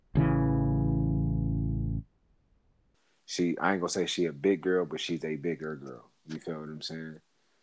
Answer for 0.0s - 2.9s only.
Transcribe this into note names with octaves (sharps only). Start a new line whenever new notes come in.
A1 C#3 E3